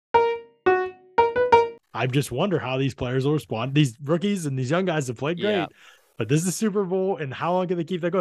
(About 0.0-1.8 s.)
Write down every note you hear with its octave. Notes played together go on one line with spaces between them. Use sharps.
A#4
F#4
A#4
B4
A#4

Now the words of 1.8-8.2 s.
I just wonder how these players will respond. These rookies and these young guys have played great. Yeah. But this is the Super Bowl, and how long can they keep that going?